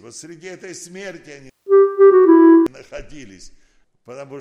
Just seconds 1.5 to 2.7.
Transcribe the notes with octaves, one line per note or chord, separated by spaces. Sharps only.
G4
G4
F#4
E4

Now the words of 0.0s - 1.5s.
Вот среди этой смерти они